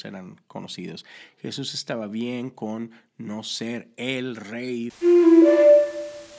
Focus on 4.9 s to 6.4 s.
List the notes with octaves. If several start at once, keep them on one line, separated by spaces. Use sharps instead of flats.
F4
E4
D5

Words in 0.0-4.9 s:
eran conocidos. Jesús estaba bien con no ser el rey